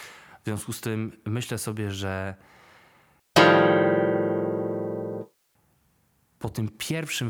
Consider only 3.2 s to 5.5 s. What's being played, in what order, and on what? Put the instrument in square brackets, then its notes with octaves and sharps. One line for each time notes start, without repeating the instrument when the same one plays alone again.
[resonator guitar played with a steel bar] A2 D#3 F3 G3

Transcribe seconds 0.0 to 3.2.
W związku z tym myślę sobie, że